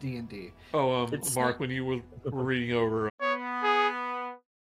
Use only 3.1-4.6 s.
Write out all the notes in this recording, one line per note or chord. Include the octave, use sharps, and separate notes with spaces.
B3 C#5
G#4